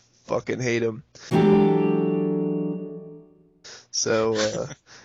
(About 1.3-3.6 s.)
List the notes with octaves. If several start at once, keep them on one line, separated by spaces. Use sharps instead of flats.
E3 F#3 G#3 D4 G4 A4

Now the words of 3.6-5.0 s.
So, uh,